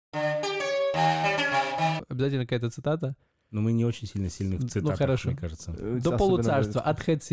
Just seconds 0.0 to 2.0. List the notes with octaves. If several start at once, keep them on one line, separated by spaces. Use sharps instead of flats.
D3
G4
C#5
D#2
G3
C#4
C3
D#3